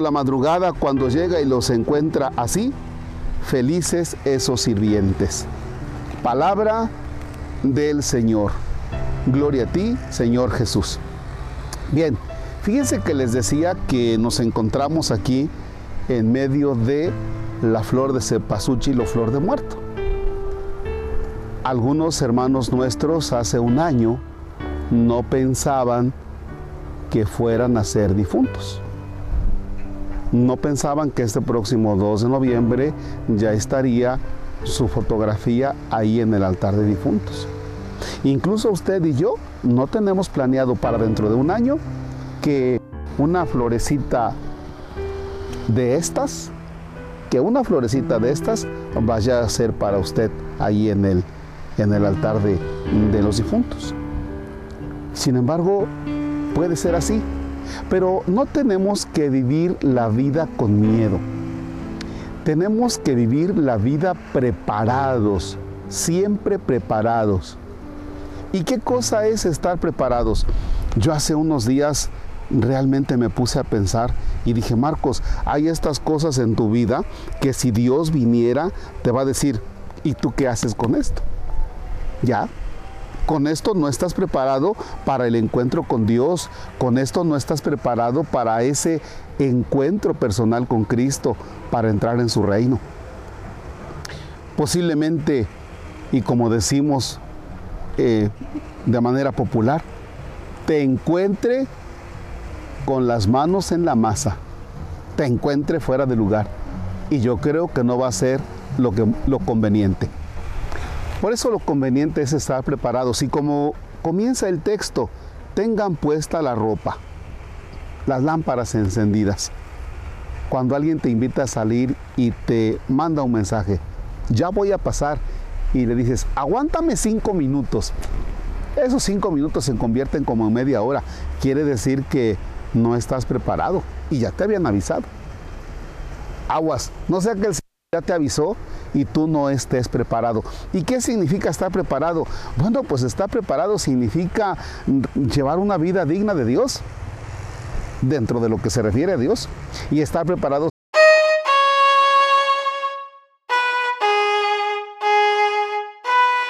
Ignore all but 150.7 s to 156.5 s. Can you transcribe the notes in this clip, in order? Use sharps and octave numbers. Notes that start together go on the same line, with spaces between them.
D#5
C#5
B4
G#4
G#4
B4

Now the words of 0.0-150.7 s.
la madrugada cuando llega y los encuentra así, felices esos sirvientes. Palabra del Señor. Gloria a ti, Señor Jesús. Bien, fíjense que les decía que nos encontramos aquí en medio de la flor de cepasúchil o flor de muerto. Algunos hermanos nuestros hace un año no pensaban que fueran a ser difuntos. No pensaban que este próximo 2 de noviembre ya estaría su fotografía ahí en el altar de difuntos. Incluso usted y yo no tenemos planeado para dentro de un año que una florecita de estas, que una florecita de estas vaya a ser para usted ahí en el, en el altar de, de los difuntos. Sin embargo, puede ser así, pero no tenemos que vivir la vida con miedo. Tenemos que vivir la vida preparados, siempre preparados. ¿Y qué cosa es estar preparados? Yo hace unos días realmente me puse a pensar y dije, Marcos, hay estas cosas en tu vida que si Dios viniera, te va a decir, ¿y tú qué haces con esto? Ya, con esto no estás preparado para el encuentro con Dios, con esto no estás preparado para ese encuentro personal con Cristo, para entrar en su reino. Posiblemente, y como decimos eh, de manera popular, te encuentre con las manos en la masa, te encuentre fuera de lugar. Y yo creo que no va a ser lo, que, lo conveniente. Por eso lo conveniente es estar preparados y como comienza el texto, tengan puesta la ropa, las lámparas encendidas. Cuando alguien te invita a salir y te manda un mensaje, ya voy a pasar y le dices, aguántame cinco minutos. Esos cinco minutos se convierten como en media hora. Quiere decir que no estás preparado y ya te habían avisado. Aguas, no sea que el ya te avisó y tú no estés preparado. ¿Y qué significa estar preparado? Bueno, pues estar preparado significa llevar una vida digna de Dios dentro de lo que se refiere a Dios. Y estar preparado